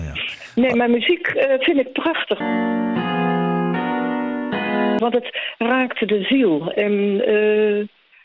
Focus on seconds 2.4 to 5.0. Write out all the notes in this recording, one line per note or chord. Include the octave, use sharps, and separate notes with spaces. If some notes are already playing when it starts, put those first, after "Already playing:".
Already playing: F#3 A#3 D4
F3 B3 F4 G#4
B3 D4 F#4 A#4
G#3 B3 F4 B4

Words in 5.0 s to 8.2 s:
Want het raakt de ziel. En... eh,